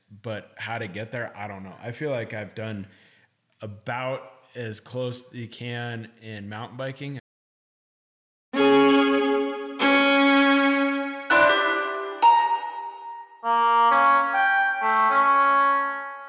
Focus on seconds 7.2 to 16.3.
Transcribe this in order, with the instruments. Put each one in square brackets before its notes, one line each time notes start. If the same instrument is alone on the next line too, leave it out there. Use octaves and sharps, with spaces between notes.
[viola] C#4 G#4
C#4
[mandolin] D4 E4 C5 F#6
G4
A#5
[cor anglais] A#3
C#4
G5
A3
C#4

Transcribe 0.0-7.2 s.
But how to get there, I don't know. I feel like I've done about as close as you can in mountain biking.